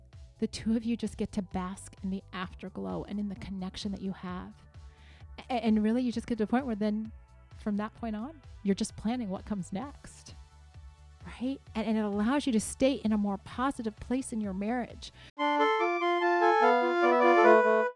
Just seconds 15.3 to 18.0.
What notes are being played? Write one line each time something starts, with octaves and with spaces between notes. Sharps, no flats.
D4 C6
A4 C6
F4 D6
F4 C6
F4 A5
A4 G#5
B3 F5
F4
B3 D5
E5
F4 D5
A4
A3 B4
A3